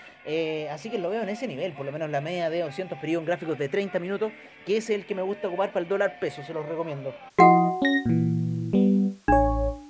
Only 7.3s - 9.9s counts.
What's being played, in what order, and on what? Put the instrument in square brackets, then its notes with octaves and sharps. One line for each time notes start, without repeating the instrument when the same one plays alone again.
[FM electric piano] F3 E4 D#5 [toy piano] F#4 F#5
[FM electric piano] C#4 A#6
A#2 E3
G3 B3
[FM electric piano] A1 C#5 [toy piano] D4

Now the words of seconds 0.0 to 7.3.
Eh, así que lo veo en ese nivel, por lo menos la media de 200 periodos gráficos de 30 minutos, que es el que me gusta ocupar para el dólar peso, se los recomiendo.